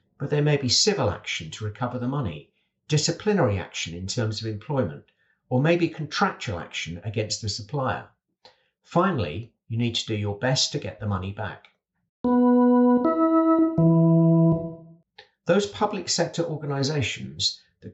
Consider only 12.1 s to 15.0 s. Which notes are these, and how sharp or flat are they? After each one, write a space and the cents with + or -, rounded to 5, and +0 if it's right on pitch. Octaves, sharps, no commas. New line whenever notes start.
B3 -5
E4 -25
E3 +0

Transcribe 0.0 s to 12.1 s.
but there may be civil action to recover the money disciplinary action in terms of employment, or maybe contractual action against the supplier. Finally, you need to do your best to get the money back.